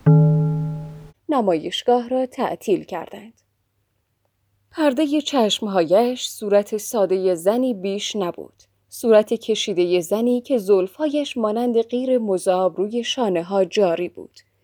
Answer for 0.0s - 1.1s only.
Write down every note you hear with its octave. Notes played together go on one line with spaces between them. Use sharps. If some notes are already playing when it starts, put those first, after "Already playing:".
D#3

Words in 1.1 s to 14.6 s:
نمایشگاه را تعطیل کردند. پرده چشمهایش صورت ساده زنی بیش نبود. صورت کشیده زنی که زلفهایش مانند غیر مذاب روی شانه ها جاری بود.